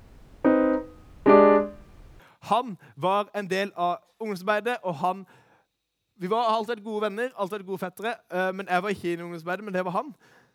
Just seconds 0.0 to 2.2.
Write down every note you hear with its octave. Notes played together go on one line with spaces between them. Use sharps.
C4 D#4 B4
G#3 D4 G4 D5